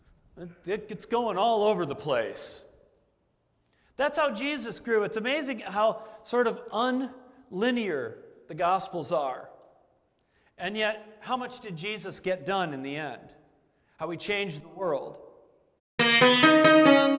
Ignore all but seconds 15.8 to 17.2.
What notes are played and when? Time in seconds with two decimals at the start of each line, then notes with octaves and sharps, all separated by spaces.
15.99 A#3
16.21 B3
16.43 D#4
16.64 D#4
16.85 C#4